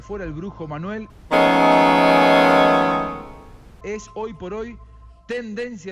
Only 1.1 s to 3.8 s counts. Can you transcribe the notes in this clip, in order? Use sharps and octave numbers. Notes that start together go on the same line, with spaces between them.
D#3 F3 G#3 A3 B3 C#4